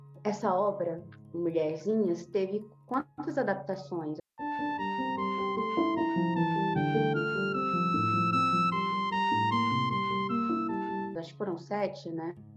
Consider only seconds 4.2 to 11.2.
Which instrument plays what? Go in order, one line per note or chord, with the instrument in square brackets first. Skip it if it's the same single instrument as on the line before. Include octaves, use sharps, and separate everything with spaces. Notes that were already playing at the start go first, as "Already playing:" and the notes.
[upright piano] D4 [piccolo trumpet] A5
[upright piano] D4
[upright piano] G3 [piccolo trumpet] A#5
[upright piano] C4
[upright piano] G3 [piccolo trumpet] C6
[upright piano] G4
[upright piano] A3 [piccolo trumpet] C6
[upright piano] E4
[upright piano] E4 [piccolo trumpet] A#5
[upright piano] F3
[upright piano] E3 [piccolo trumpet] A5
[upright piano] G3
[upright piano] D3 [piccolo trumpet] G5
[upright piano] A3
[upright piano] F4 [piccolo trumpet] F6
[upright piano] G3
[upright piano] C4 [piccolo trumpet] E6
[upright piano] F3
A2
F3
[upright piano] C4 [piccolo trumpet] E6
[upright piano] F3
[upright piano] G3 [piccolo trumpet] C6
[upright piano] G3
[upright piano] G3 [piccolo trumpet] A#5
[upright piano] A2
[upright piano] A#3 [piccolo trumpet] C6
[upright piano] C3
[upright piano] G3 [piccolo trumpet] C6
[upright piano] G3
[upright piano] A#3 [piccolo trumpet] E6
[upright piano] E4
[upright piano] G3 [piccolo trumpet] A5
[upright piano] G3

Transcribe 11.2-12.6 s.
Acho que foram sete, né?